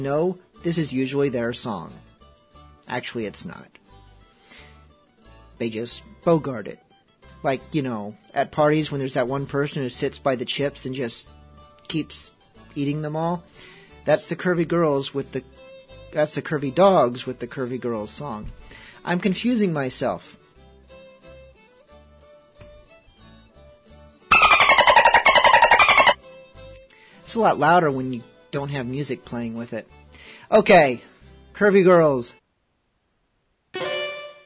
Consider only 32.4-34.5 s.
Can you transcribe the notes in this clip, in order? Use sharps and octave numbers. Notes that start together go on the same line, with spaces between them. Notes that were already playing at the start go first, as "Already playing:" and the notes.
F#4
C5
D5